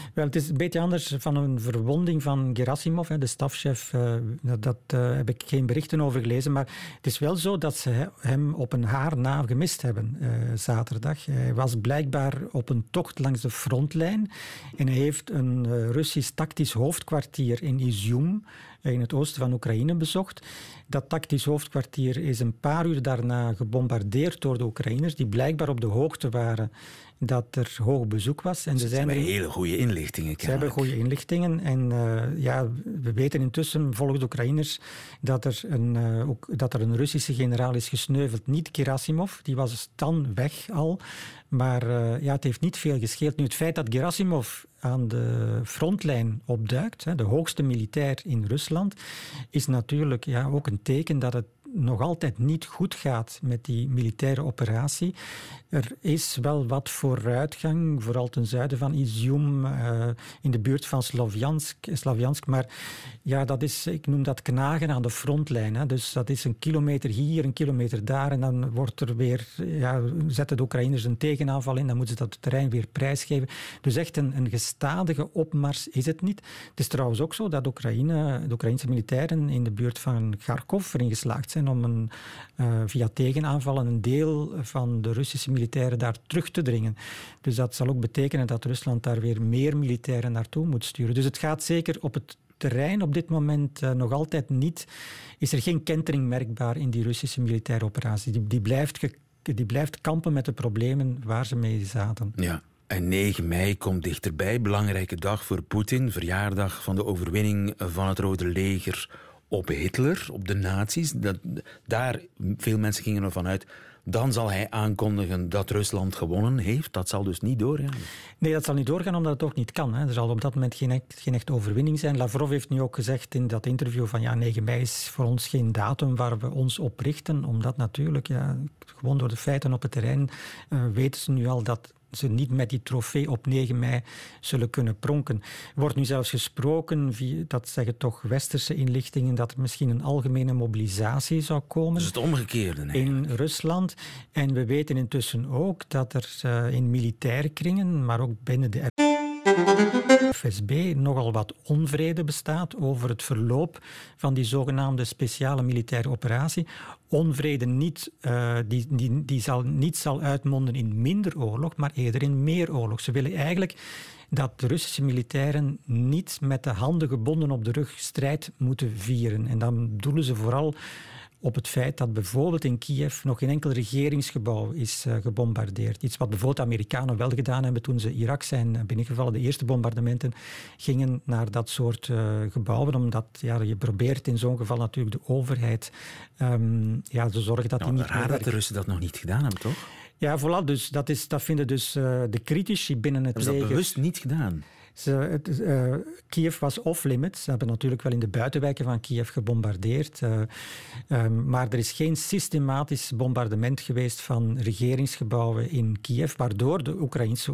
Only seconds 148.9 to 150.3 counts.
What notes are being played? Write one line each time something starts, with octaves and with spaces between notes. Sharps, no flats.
D4
G3
F3
G3
G#3
B3
C4